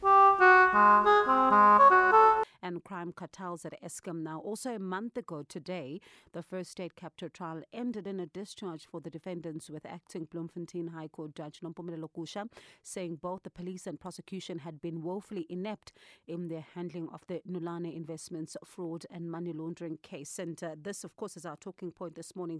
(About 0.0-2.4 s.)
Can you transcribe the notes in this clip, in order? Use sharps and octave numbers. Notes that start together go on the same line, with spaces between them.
G4
F#4
G#3
G#4
C4
G#3
C#5
F#4
A4